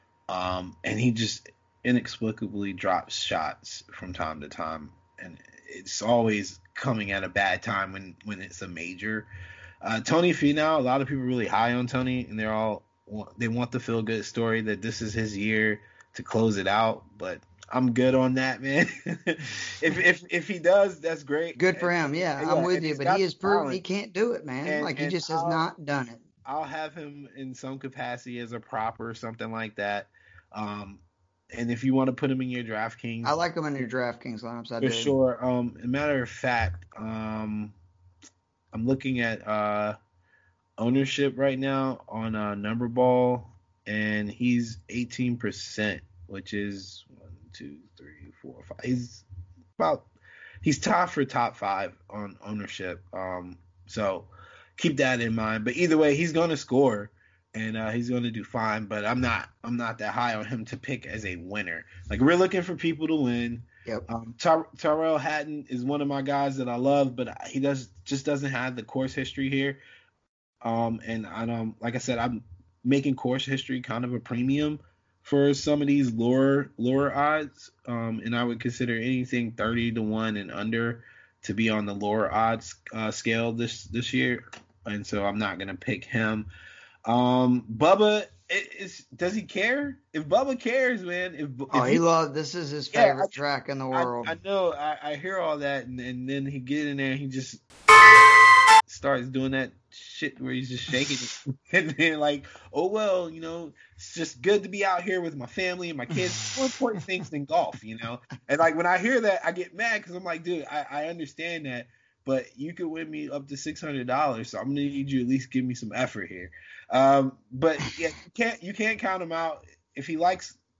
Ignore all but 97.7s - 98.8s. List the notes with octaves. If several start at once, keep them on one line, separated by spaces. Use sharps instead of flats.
A4 C6 D#6 C#7
B6
C6
B6
A5